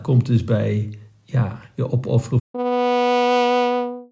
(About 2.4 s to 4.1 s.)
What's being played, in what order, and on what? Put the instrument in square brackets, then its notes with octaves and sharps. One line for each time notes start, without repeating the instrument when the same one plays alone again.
[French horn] B3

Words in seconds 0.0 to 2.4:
komt dus bij, ja, je opofferen